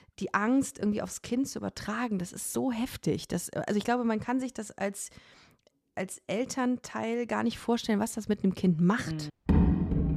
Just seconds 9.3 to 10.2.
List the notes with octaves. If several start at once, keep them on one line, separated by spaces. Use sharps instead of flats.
E2
D#3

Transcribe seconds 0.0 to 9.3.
die Angst irgendwie aufs Kind zu übertragen, das ist so heftig. Das, also ich glaube, man kann sich das als, als Elternteil gar nicht vorstellen, was das mit einem Kind macht.